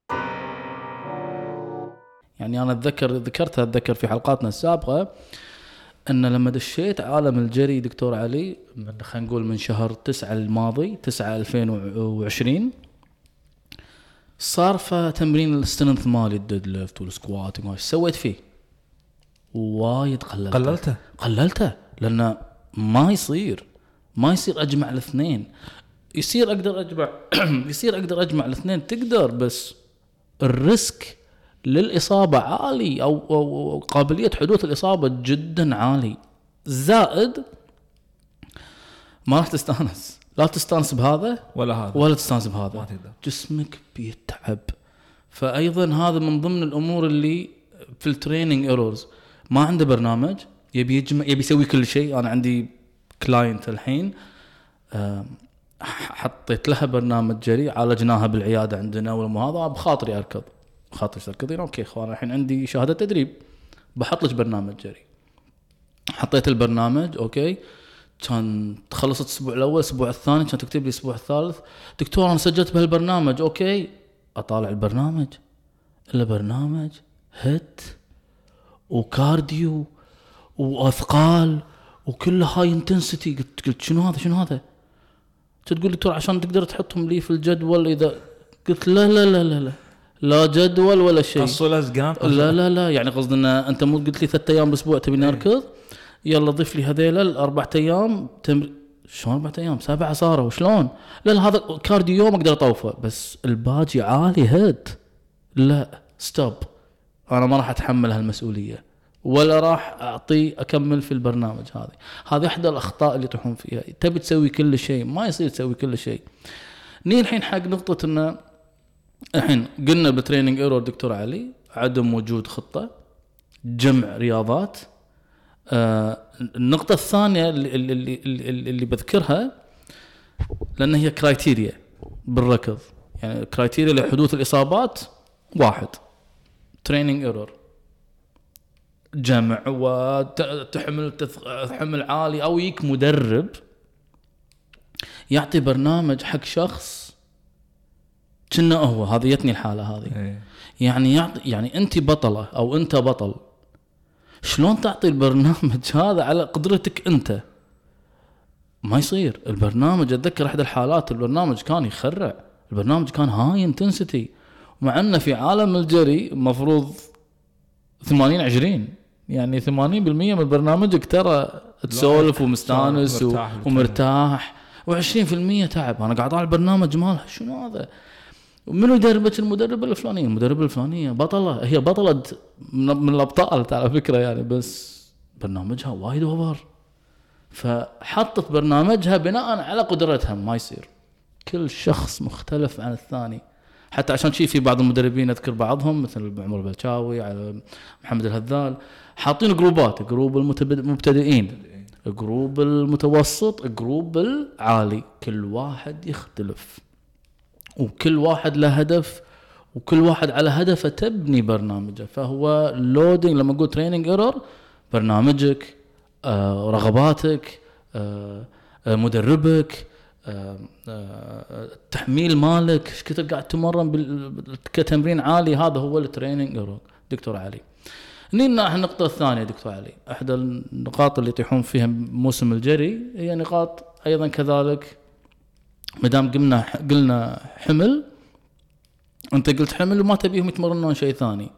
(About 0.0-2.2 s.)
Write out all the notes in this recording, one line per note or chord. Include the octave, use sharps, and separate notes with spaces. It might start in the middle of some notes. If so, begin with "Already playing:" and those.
F#1 B1 C3 B4 D5 A#5
A#2 D3 F#3